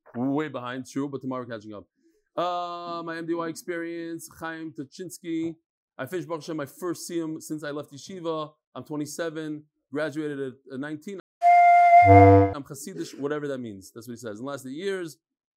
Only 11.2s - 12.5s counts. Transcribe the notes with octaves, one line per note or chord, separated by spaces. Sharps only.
F5
G2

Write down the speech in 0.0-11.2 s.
Way behind, true, but tomorrow we're catching up. Uh, my MDY experience, Chaim Tuchinsky. I finished Baruch Hashem, my first Siyum since I left yeshiva. I'm 27, graduated at 19.